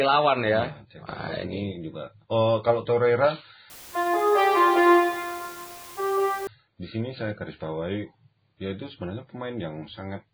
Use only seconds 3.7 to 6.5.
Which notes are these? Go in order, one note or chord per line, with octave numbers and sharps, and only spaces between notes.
F4
G#4
G4
F4
F4
G4
G4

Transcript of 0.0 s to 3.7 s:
lawan ya. Ceballos Nah, ini ini juga. Oh kalau Torreira